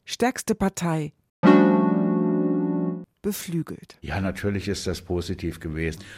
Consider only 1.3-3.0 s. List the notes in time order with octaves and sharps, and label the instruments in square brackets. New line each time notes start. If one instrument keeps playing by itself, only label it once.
[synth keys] F3 G3 A3 C#4 D4 F#4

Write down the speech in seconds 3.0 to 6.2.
beflügelt. Ja, natürlich ist das positiv gewesen.